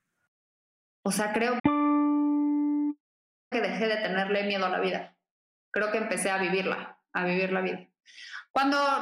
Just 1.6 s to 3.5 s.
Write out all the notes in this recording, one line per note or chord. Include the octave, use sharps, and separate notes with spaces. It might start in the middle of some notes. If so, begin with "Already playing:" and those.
D4 D5 D6